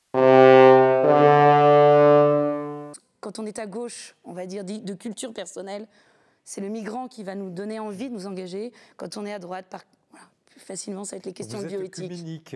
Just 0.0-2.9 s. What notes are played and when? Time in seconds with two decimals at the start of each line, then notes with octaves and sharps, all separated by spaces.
0.15 C3
1.05 D3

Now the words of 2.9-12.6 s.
quand on est à gauche, on va dire, de culture personnelle, c'est le migrant qui va nous donner envie de nous engager. Quand on est à droite, par, plus facilement, ça va être les questions Vous êtes bioéthiques.